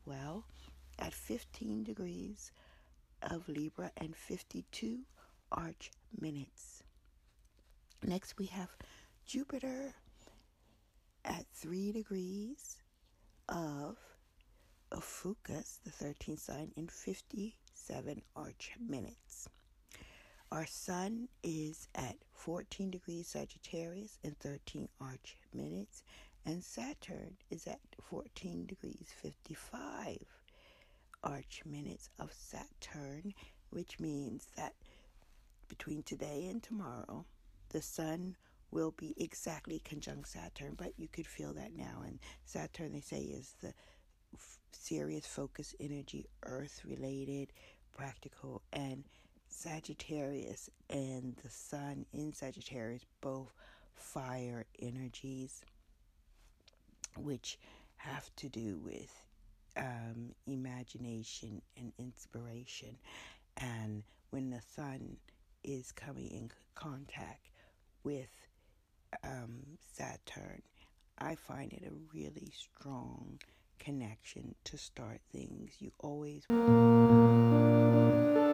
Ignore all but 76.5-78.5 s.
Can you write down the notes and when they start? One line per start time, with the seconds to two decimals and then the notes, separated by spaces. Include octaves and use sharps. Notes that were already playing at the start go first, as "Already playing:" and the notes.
Already playing: A#3
76.67 A#2
77.10 A#2
77.52 D4
77.93 D4
78.35 A4